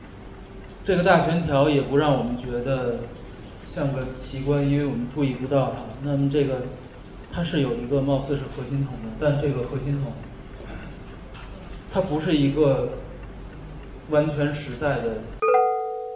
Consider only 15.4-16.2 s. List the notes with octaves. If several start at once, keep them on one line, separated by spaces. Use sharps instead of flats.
A4
B4
F#5